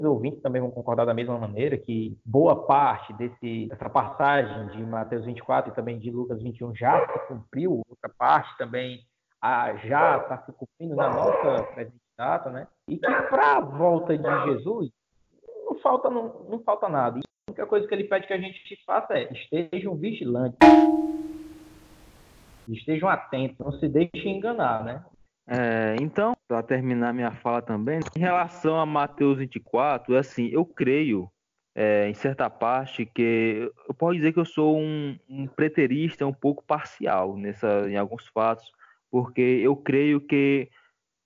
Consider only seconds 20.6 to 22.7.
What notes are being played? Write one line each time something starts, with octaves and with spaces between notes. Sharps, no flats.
D#4 E4 D#5 F5 G#5